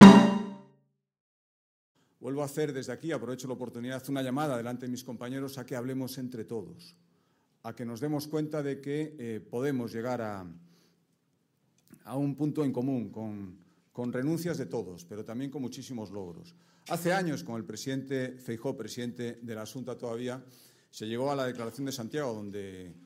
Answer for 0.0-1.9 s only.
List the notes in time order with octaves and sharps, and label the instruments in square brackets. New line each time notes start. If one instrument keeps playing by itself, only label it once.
[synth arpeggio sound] C#3 G3 A3 A#5